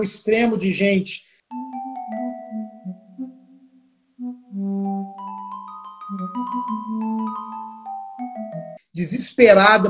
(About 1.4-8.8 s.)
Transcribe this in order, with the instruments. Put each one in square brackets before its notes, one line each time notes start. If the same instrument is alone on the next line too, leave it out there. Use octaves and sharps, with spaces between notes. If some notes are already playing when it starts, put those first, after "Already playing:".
[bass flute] B3 [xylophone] A5
[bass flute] C4
[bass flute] B3 [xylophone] G5
[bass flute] C4
[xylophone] F#5
[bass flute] A3 [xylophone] E5
[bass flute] B3 [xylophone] F#5
[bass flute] A3
F#3
C4
B3
G3
[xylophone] G5
B5
A5
B5
C6
D#6
C6
D#6
[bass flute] G3
[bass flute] F#3 [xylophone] D#6
[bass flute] B3 [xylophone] B5
[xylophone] C6
[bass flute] B3 [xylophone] B5
[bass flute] A3 [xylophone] C6
[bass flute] A3
[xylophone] A5
B5
D#6
C6
A5
G5
[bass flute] B3 [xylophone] F#5
[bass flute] A3 [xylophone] E5
[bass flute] E3 [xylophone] D#5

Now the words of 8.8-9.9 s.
desesperada